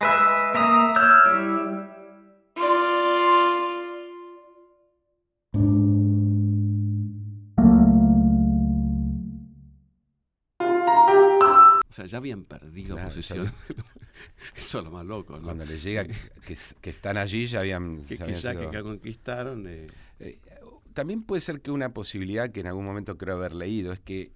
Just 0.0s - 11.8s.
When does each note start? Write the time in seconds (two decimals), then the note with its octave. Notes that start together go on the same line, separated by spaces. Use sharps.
0.01 G#3 B4 E5
0.54 A#3 E5 A#5 D#6
0.96 C#5 E6 F6 G6
1.26 G3 E4
2.56 F4 D5
5.54 G#2 D4
7.58 C#2 F#3 A3 A#3
10.60 F4
10.87 A#5
11.08 G4
11.41 E6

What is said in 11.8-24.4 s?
O sea, ya habían perdido posesión. Eso es lo más loco. ¿no? Cuando les llega que, que, están allí ya habían... Que, ya, que conquistaron... Eh, eh, también puede ser que una posibilidad que en algún momento creo haber leído es que